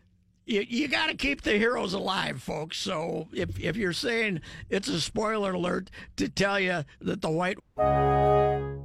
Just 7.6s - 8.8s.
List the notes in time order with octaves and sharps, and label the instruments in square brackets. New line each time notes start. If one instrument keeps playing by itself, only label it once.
[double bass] C#2 C#3 [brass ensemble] G#4 [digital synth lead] D#5 [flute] F#5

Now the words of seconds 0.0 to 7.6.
You, you got to keep the heroes alive, folks. So if if you're saying it's a spoiler alert to tell you that the White